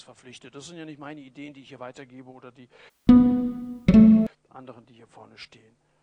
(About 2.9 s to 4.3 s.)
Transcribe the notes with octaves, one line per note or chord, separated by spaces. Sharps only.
B3
F#3
A3